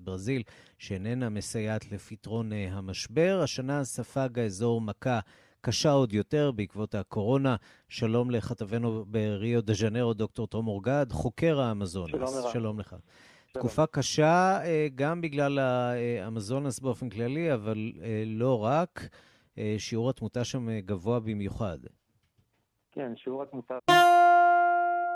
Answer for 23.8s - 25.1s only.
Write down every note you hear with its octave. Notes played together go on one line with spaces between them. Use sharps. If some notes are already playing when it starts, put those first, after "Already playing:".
F4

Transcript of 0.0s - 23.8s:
ברזיל, שאיננה מסייעת לפתרון המשבר. השנה ספג האזור מכה קשה עוד יותר בעקבות הקורונה. שלום לכתבנו בריו דה ז'נרו, דוקטור תום אורגד, חוקר האמזונס. שלום, שלום לך. תקופה קשה גם בגלל האמזונס באופן כללי, אבל לא רק. שיעור התמותה שם גבוה במיוחד. כן, שיעור התמותה